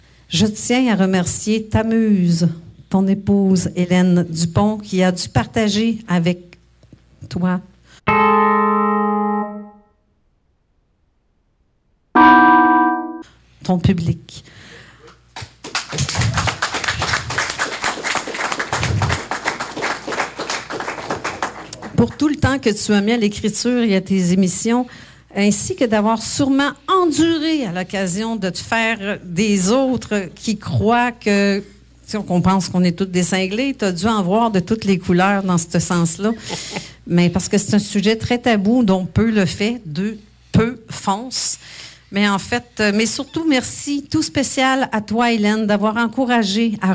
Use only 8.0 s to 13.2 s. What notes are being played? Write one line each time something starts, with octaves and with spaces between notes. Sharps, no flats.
G#3 A4
B3 D#4 E4 B5 D6 G6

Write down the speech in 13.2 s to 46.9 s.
ton public. Pour tout le temps que tu as mis à l'écriture et à tes émissions, ainsi que d'avoir sûrement enduré à l'occasion de te faire des autres qui croient que qu'on pense qu'on est tous des cinglés, tu as dû en voir de toutes les couleurs dans ce sens-là. Mais parce que c'est un sujet très tabou dont peu le fait, deux peu fonce. Mais en fait, euh, mais surtout merci tout spécial à toi, Hélène, d'avoir encouragé à